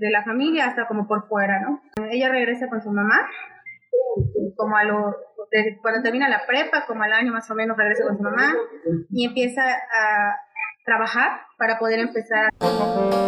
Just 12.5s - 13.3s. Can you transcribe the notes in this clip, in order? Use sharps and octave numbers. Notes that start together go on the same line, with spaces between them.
A2 F3 A#3 C4 C#4
G#3
G3
A#3 C#4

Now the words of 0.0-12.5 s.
de, la familia hasta como por fuera, ¿no? Ella regresa con su mamá, como a lo, cuando termina la prepa, como al año más o menos regresa con su mamá y empieza a trabajar para poder empezar